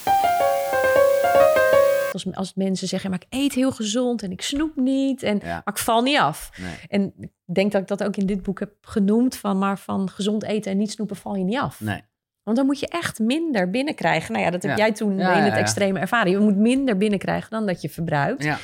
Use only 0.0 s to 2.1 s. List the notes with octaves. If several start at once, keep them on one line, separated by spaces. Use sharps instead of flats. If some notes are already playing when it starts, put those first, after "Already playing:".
G5
F5
C#5
C5
C5
C#5
F5
C#5
D#5
C5
C#5